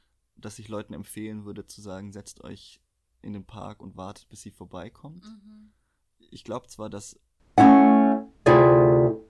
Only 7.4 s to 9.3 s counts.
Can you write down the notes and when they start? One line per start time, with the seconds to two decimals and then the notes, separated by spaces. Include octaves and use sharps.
7.58 A3 C#4 E4 F#5
8.46 D2 C3 E4 F4 G#4 D5